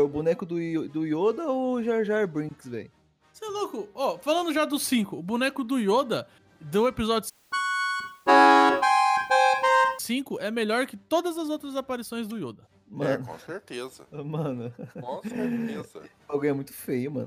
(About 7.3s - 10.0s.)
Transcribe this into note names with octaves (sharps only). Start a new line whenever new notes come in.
C#6 F#6
C#4 E4 F#4 G#4 C#5
G5 G#5 C6
C5 G5 G#5
C5 A#5 C6